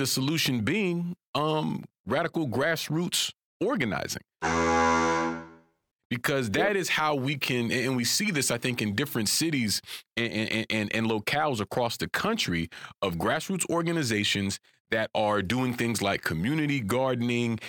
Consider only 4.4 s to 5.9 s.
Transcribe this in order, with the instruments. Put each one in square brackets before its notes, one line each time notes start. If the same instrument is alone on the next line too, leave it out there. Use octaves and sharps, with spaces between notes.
[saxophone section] E2